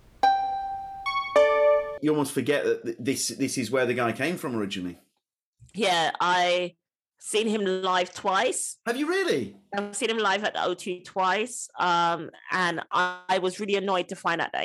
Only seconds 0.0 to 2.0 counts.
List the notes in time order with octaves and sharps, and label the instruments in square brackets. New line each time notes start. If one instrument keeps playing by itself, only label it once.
[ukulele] G5
[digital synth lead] C#6
[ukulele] A4 [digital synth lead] D5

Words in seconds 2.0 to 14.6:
you almost forget that this this is where the guy came from originally. Yeah, I seen him live twice. Have you really? I've seen him live at the O2 twice. Um, and I, I, was really annoyed to find out that